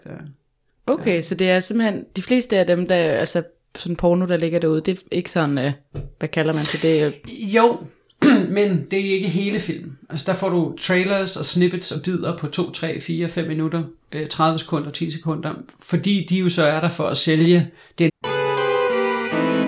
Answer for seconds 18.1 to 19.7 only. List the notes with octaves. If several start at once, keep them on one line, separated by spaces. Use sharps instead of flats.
C#3 G#4 A4 B4
G4 B4 C5
A#3 G4
E3 G#3 A3 C4 D#4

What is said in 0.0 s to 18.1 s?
Ja. Okay, så det er simpelthen, de fleste af dem, der, altså sådan porno, der ligger derude, det er ikke sådan, øh, hvad kalder man det, det Jo, men det er ikke hele filmen. Altså der får du trailers og snippets og bidder på 2, 3, 4, 5 minutter, øh, 30 sekunder, 10 sekunder, fordi de jo så er der for at sælge det